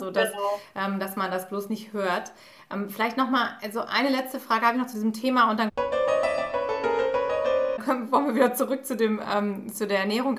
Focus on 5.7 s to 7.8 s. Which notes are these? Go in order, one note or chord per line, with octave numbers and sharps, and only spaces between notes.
B4 C#5
C5 D5
C#5 D#5
D5 E5
D5 E5
B4 C#5
A4 B4
G#4 A#4
A#4 C5
B4 C#5
C#5 D#5
C5 D5